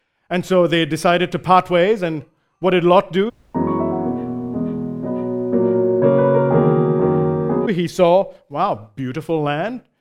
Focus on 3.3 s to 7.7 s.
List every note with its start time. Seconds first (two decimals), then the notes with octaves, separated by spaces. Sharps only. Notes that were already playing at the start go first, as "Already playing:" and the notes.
3.54 F#2 E3 G#3 B3 A#5
3.67 C#6
3.80 E5
3.92 F#5
4.05 B2 A#3
4.54 E2 B2 G#3
5.02 B2 F#3 B3 D#5
5.52 A#2 F#3 A#3
6.02 C#3 F#3 A#3 C#5
6.18 B4
6.34 A#4
6.51 E2 D#3 F#3 A#3 G#4
7.00 F#2 D#3 A#3
7.49 F#3 B3 G#4